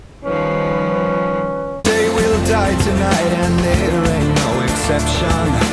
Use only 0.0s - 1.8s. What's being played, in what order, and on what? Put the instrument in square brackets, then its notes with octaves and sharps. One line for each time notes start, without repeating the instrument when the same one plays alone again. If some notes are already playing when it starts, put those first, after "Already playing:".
[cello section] D#3 F3 G3 [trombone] C#4 [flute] B4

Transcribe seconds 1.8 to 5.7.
day will die tonight and there ain't no exception